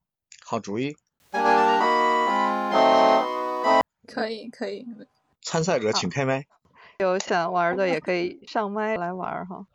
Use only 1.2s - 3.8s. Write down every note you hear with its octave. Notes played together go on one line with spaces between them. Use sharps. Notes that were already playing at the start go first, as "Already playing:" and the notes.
G3 A#3 D4 G#5
G#5
A5
A#5
A#3 D#4 F#4 B5
G#3 C4 F4
F#3 A3 C4 D#4 C6
B3 D#4 F#4
A3 C4 D#4 B5